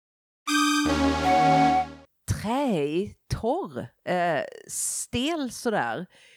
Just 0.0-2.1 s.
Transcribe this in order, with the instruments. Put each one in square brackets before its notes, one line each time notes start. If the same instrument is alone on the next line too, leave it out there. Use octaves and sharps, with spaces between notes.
[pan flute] D4 [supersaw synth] D6 D#6 G6
[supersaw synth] D#2 C#4
[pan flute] F#5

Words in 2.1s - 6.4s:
träig, torr, eh, stel sådär.